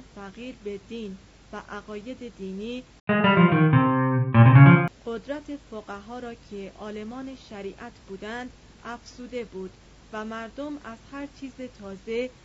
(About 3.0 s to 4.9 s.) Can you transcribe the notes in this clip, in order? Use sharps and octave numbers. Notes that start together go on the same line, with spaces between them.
G#3
G3
F3
D#3
C3
A#2
C3
C#3
F3